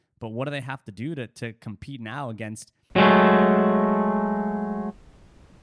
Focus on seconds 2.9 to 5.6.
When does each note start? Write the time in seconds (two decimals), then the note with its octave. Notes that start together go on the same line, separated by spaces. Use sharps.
2.96 F#3 G#3 A3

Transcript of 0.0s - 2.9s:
But what do they have to do to to compete now against